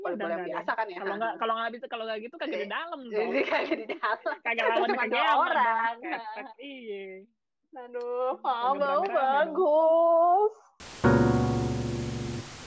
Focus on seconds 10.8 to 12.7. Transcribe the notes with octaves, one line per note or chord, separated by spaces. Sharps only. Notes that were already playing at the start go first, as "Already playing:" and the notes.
C#2 A#2 B3 F#4 A#4 C#5